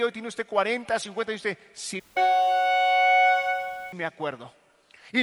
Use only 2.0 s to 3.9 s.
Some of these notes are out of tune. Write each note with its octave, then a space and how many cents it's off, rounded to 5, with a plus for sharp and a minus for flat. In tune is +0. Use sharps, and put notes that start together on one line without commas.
C#5 -15 F#5 +0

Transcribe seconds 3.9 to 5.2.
me acuerdo. Y